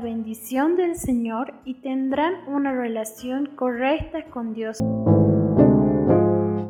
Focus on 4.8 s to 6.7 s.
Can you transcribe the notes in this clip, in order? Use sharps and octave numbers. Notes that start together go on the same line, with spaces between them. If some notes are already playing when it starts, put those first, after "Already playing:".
Already playing: A1 A2 C4
G#1 G#2 E3 A3 E4
D2 C3 G#3 D4
G#2 F3 G#3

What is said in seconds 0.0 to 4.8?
bendición del Señor y tendrán una relación correcta con Dios